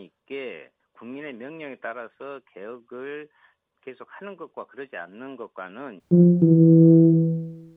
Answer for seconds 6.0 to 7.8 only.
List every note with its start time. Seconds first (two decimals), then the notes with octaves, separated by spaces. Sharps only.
6.12 F3
6.42 E3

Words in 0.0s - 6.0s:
있게 국민의 명령에 따라서 개혁을 계속 하는 것과 그러지 않는 것과는